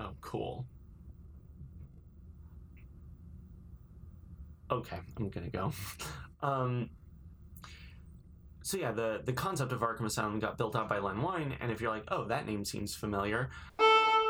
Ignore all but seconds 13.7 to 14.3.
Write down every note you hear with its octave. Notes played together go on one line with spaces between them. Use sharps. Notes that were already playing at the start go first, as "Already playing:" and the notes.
A4